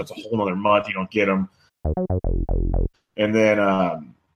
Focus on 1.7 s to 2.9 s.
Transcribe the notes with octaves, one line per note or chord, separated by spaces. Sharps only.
D#2
F#3
F#2
F1
F1
F1